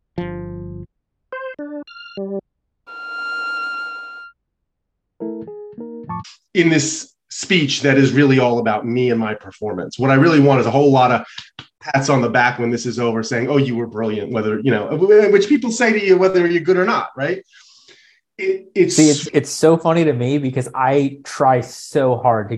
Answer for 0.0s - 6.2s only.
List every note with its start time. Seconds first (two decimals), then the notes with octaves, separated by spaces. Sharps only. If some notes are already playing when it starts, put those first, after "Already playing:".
0.18 G1 F3
1.33 C5
1.59 D4
1.87 F6
2.17 G3
2.93 F6
5.20 A3 E4 A4 A#4
5.48 G#4
5.78 A#3 D#4 A#4
6.07 F2 A2 F3 A5 C#6 D6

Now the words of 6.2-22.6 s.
in this speech that is really all about me and my performance. What I really want is a whole lot of pats on the back when this is over saying, oh, you were brilliant, whether, you know, which people say to you, whether you're good or not, right? It, it's, See, it's, it's so funny to me because I try so hard to